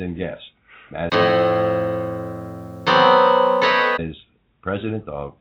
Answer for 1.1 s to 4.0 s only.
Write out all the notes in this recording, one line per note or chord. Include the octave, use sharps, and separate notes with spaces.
F2 A2
F#3 B3 C4 D5
A4 B4 C#5 D#5 E5 G5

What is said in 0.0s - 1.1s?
in guest. Matt